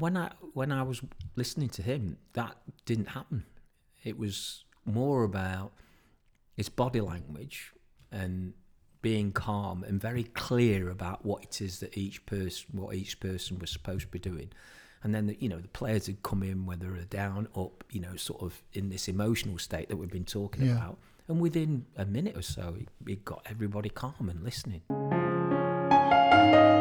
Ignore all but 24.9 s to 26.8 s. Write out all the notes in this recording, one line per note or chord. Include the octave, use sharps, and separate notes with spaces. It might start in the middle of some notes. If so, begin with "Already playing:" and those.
Already playing: C#3 G#3
F3
C#4
C#4 G#5
F5
G#2 F5
D#5